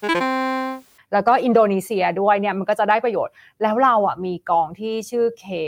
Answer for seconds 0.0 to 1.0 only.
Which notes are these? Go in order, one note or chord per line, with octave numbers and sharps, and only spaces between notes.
G#3
E4
F3
C4